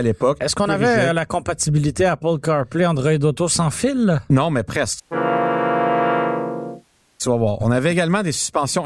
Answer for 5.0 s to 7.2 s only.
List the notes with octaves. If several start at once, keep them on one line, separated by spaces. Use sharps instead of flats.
C#3 E3 F3 A#3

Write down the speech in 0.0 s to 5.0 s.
l'époque. Est-ce qu'on avait rigide. euh, la compatibilité Apple CarPlay Android Auto sans fil? Non, mais presque,